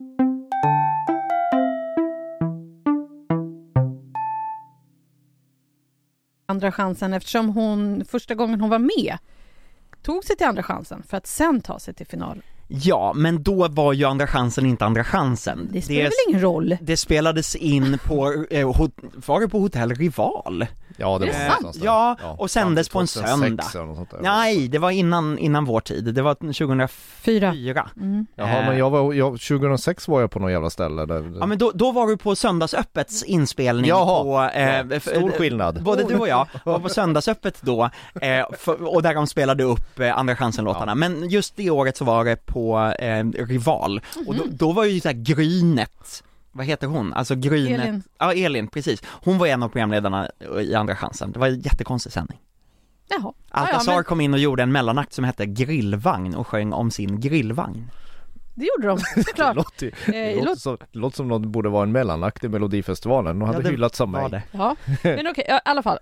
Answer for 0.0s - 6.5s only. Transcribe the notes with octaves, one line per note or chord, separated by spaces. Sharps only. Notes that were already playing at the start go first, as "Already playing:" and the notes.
Already playing: C4
C4
G5
D3 A5
E4 G5
F5
C4 E5
E4
E3
D4
E3
C3
A5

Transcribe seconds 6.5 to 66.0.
Andra chansen eftersom hon första gången hon var med tog sig till Andra chansen för att sen ta sig till final. Ja, men då var ju andra chansen inte andra chansen. Det spelar väl ingen roll? Det spelades in på, eh, hot, var det på hotell Rival? Ja det det var sant? någonstans där. Ja, och sändes på en 2006 söndag. något. Nej, det var innan, innan vår tid, det var 2004. Fyra. Mm. Jaha men jag var, jag, 2006 var jag på någon jävla ställe där Ja men då, då var du på Söndagsöppets inspelning Jaha. på... Eh, Ja, f- stor eh, skillnad. Både du och jag var på Söndagsöppet då, eh, för, och där de spelade upp eh, Andra chansen-låtarna, men just det året så var det på eh, Rival, och då, då var ju såhär Grynet vad heter hon? Alltså Grynet, Elin. ja Elin, precis. Hon var en av programledarna i Andra chansen, det var en jättekonstig sändning. Jaha. Ja, Alcazar ja, men kom in och gjorde en mellanakt som hette Grillvagn och sjöng om sin grillvagn. det gjorde de Det såklart. låter, det, Eh, låter låt- som, det låter som något borde vara en mellanakt i Melodifestivalen. De hade Ja, det. Var det. Ja, men okej, i alla fall.